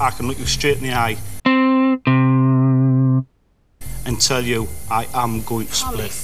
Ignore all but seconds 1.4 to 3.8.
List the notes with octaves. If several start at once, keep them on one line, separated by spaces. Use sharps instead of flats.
C4
C3